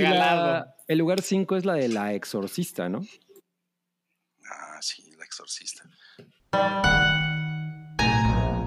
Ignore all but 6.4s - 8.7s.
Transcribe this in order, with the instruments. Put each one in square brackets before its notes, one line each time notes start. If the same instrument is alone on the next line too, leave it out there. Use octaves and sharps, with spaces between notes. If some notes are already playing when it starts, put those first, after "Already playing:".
[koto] G3
[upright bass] D#3 D#4 [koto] F#5
[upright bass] B1 A2 [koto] G#5 A#5
[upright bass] A#1 B3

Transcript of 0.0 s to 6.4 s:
y la- el lugar 5 es la de la exorcista, ¿no? Ah, sí, la exorcista.